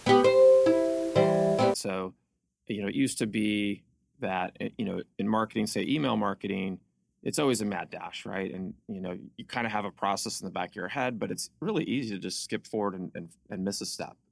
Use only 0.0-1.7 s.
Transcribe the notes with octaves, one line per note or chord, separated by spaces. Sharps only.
B3 G4
C5
E4
E3 G3 C5
G3 B3 C4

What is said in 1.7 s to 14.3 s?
So, you know, it used to be that eh, you know in marketing, say email marketing it's always a mad dash, right? And you know, you kind of have a process in the back of your head, but it's really easy to just skip forward and, and, and miss a step.